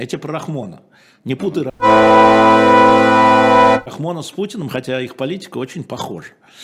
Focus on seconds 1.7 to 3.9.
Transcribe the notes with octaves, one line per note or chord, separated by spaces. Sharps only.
A2 C4 B4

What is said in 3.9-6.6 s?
Рахмона с Путиным, хотя их политика очень похожа.